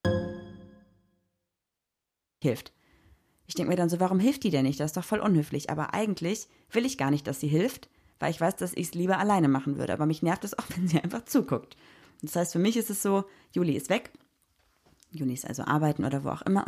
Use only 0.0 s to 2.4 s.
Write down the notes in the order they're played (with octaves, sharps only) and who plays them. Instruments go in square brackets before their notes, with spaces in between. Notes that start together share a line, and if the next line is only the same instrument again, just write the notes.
[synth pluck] G#1 F#2 F3 C5 G#6